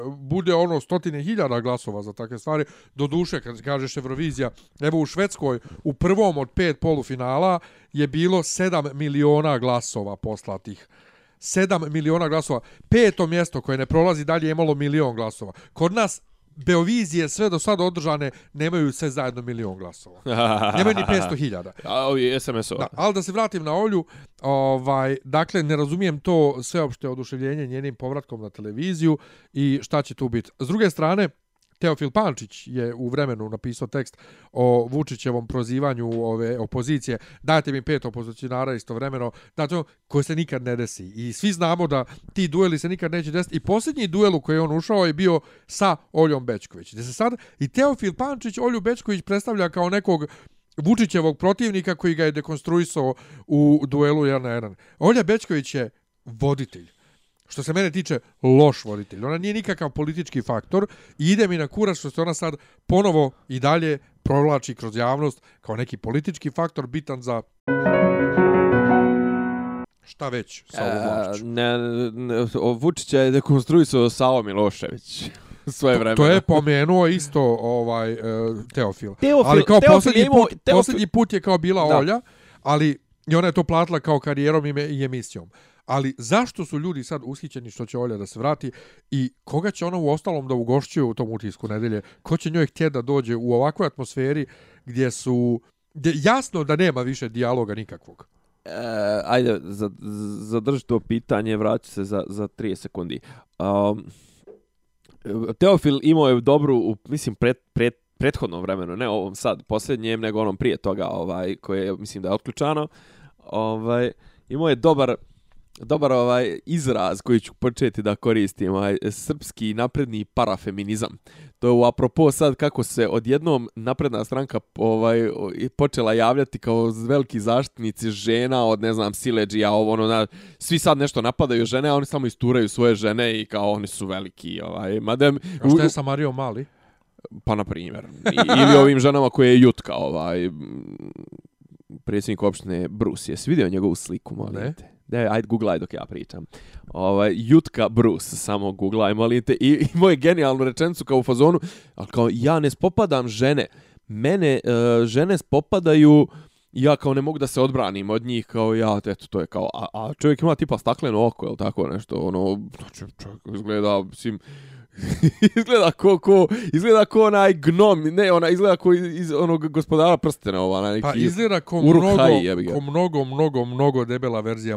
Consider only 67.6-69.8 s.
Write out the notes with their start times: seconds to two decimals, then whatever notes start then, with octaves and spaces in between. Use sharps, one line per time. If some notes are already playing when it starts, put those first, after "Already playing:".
67.67 C#3 B4
67.85 F#3 D#5
67.93 C#5
68.02 F#3
68.19 C#3 B4
68.37 F#3 F#4
68.46 G#4
68.54 F#3
68.72 B2 B4
68.89 F#3 F#5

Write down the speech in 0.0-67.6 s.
bude ono stotine hiljada glasova za takve stvari. Do duše, kad kažeš Eurovizija, evo u Švedskoj, u prvom od pet polufinala je bilo 7 miliona glasova poslatih. 7 miliona glasova. Peto mjesto koje ne prolazi dalje je imalo milion glasova. Kod nas Beovizije sve do sada održane nemaju sve zajedno milion glasova. Nemaju ni 500 hiljada. A ovi SMS-ova. Da, ali da se vratim na Olju, ovaj, dakle, ne razumijem to sveopšte oduševljenje njenim povratkom na televiziju i šta će tu biti. S druge strane, Teofil Pančić je u vremenu napisao tekst o Vučićevom prozivanju ove opozicije. Dajte mi pet opozicionara istovremeno, da to ono, koje se nikad ne desi. I svi znamo da ti dueli se nikad neće desiti. I posljednji duel u koji je on ušao je bio sa Oljom Bečković. Gde se sad i Teofil Pančić Olju Bečković predstavlja kao nekog Vučićevog protivnika koji ga je dekonstruisao u duelu 1 na 1. Olja Bečković je voditelj što se mene tiče, loš voditelj. Ona nije nikakav politički faktor i ide mi na kurac što se ona sad ponovo i dalje provlači kroz javnost kao neki politički faktor bitan za